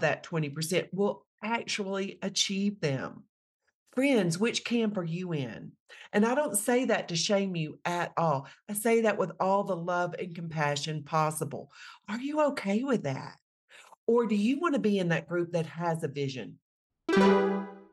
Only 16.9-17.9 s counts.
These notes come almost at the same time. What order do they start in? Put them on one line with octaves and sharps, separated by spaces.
E4 G4 G3 B4 G#4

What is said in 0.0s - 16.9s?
that 20% will actually achieve them. Friends, which camp are you in? And I don't say that to shame you at all. I say that with all the love and compassion possible. Are you okay with that? Or do you want to be in that group that has a vision,